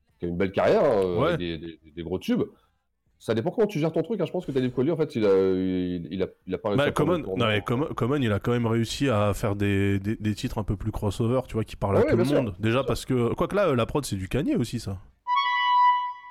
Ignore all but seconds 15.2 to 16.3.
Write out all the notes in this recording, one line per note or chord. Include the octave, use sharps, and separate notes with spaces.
B5
C#6
B5